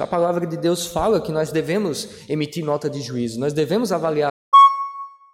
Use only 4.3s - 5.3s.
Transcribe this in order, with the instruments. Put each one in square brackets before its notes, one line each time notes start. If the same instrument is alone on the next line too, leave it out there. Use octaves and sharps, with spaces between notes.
[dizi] C#6